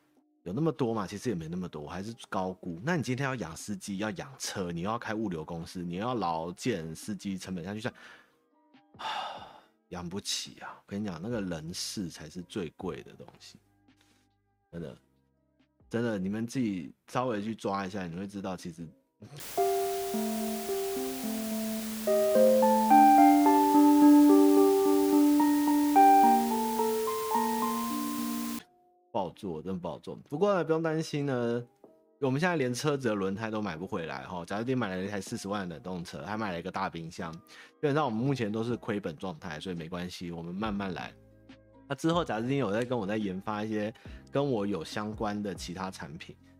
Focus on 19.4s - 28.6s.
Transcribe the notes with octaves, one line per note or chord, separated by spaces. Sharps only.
G4 F5
G4
A3
G4
G4
C4
A3
A3
A3
G4 D#5
A3 C5
A3 A5
D4 G5
D4 F5
G4 A5
D4
D4
G4
G4
D4
D4
D4 A#5
D4 A#5
G4 G5
A#3 A#5
A4 A5
A4 A#5
A4 C6
A5
A#3 A#5
A#3 C6
D4
A#3